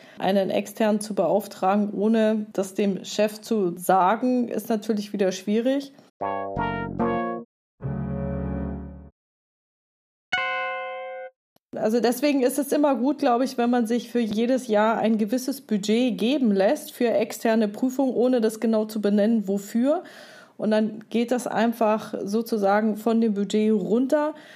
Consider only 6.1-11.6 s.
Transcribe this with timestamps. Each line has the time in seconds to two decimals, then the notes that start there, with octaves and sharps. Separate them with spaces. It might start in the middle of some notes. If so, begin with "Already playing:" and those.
6.21 G2 C#5
6.57 F#1 A3 A#3 D4 A#4
7.00 F3 A#3 C#5
7.81 D2 C#3 F#3
10.33 C5 F#5